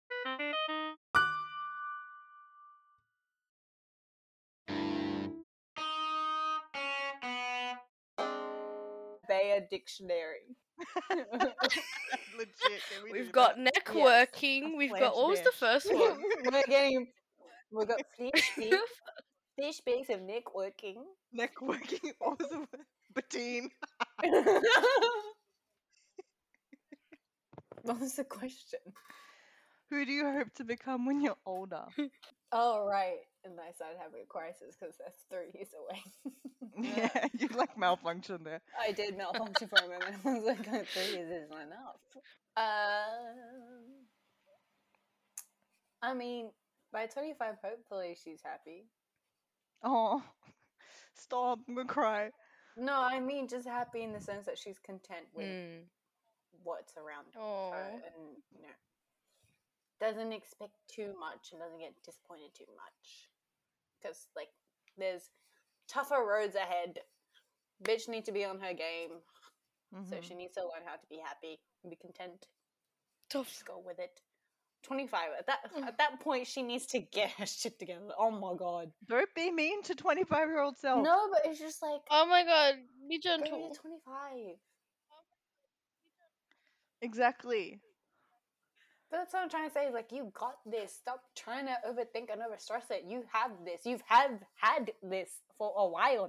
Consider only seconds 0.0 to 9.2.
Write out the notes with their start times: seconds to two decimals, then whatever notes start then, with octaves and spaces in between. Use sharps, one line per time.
0.11 B4
0.25 C4
0.39 D4
0.53 D#5
0.68 D#4
1.15 D6 F#6
4.69 D2 G2 E4
5.78 D#4
6.75 C#4
7.23 B3
8.18 G#3 C4 D4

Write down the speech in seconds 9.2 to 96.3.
Bayer dictionary. Legit. can we We've do got that? neck Yes. We've got what was the first one? we're getting we got flashbacks, flashbacks of Nick working. neck working. What was the Bettine. what was the question? Who do you hope to become when you're older? Oh right, and I started having a crisis because that's three years away. yeah, you like malfunction there. I did malfunction for a moment. I was like, oh, three years isn't enough. Um, I mean, by 25, hopefully she's happy. Oh, stop! I'm gonna cry. No, I mean just happy in the sense that she's content with Mm. what's around Oh. her and, you know, doesn't expect too much and doesn't get disappointed too much. Because, like, there's tougher roads ahead. Bitch needs to be on her game, so Mhm. she needs to learn how to be happy and be content. Tough. just go with it. 25 at that at that point she needs to get her shit together oh my god Don't be mean to 25 year old self. no but it's just like Oh my god. Be baby, gentle. 25 Exactly. But that's what i'm trying to say like you got this stop trying to overthink and overstress it you have this you've have had this for a while